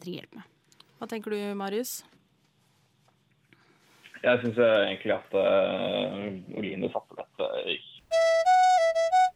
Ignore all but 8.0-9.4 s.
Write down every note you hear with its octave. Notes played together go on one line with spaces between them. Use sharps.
E5
F#5
E5
E5
F#5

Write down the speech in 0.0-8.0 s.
jeg trenger hjelp med. Hva tenker du, Marius? Jeg syns egentlig at uh, Oline satte dette